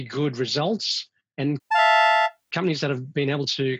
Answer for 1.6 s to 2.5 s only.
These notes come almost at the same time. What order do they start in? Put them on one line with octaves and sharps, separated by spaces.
A5 F5 E5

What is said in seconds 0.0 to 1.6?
good results. And